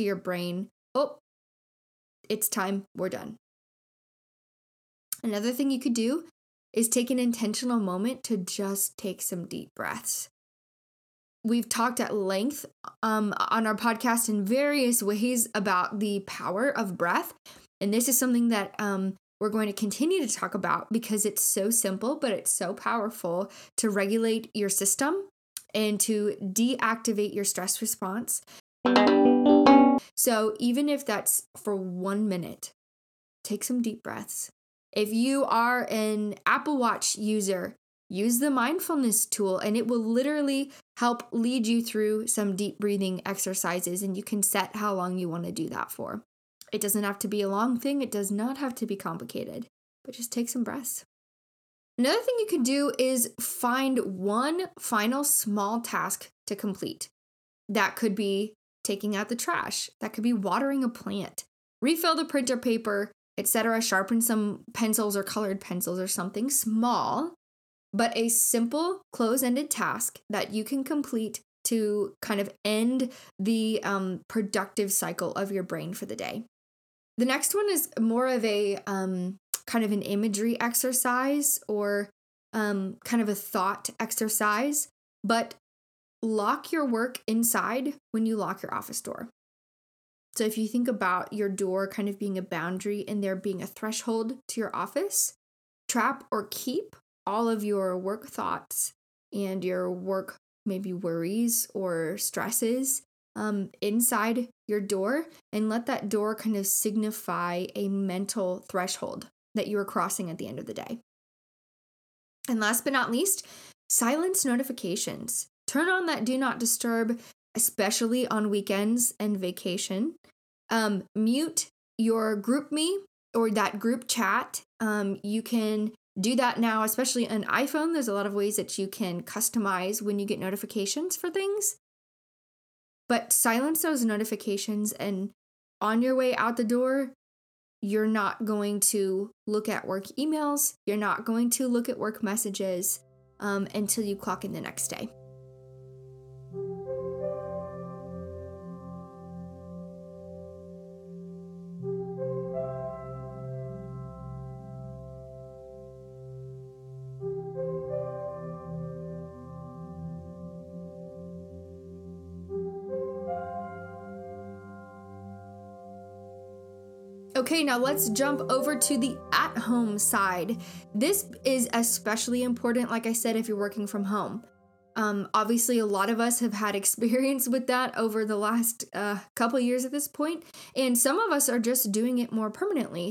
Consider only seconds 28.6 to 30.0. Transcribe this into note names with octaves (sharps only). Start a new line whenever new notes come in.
G3 B3
G#3
G3 D4 G4
B3
D4 G4
B3 C#4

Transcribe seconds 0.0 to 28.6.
your brain, oh, it's time, we're done. Another thing you could do is take an intentional moment to just take some deep breaths we've talked at length um, on our podcast in various ways about the power of breath. And this is something that um, we're going to continue to talk about because it's so simple, but it's so powerful to regulate your system and to deactivate your stress response.